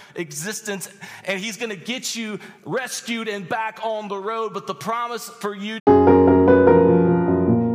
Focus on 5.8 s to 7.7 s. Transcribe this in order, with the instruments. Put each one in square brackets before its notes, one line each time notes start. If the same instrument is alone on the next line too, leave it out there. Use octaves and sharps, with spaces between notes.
[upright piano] F#2 G#4
F#2 A#4
F#2 A#4
F#2 B4
F3 A#4
F3
F3
F#2
A#2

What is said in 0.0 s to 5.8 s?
existence, and he's going to get you rescued and back on the road. But the promise for you